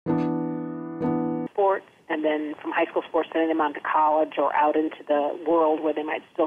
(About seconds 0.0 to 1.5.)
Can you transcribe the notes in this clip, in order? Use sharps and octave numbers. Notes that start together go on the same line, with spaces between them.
E3 B3 D4
E3 B3 D4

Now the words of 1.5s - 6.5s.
sports and then from high school sports sending them on to college or out into the world where they might still